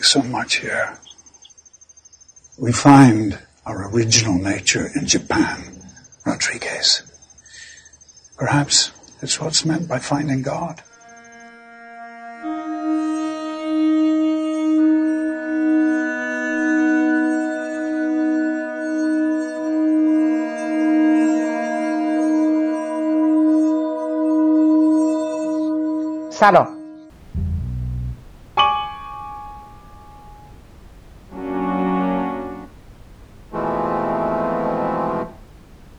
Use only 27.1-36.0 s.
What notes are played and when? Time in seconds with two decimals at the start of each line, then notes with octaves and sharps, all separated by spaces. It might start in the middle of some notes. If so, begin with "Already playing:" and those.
27.35 F#1 E2 G3
27.61 B1
28.57 G#5 C#6 D6 D#7 F#7
31.33 F#3 A#3 C#4 D4 F#4
33.53 B2 E3 F3 G#3 A3 C4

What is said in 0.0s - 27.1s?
so much here We find our original nature in Japan, Rodriguez. Perhaps it's what's meant by finding God. سلام